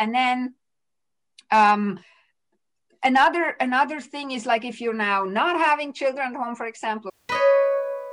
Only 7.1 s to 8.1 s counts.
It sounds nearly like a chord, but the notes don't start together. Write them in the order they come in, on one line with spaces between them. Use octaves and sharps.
B4 D#5 C#5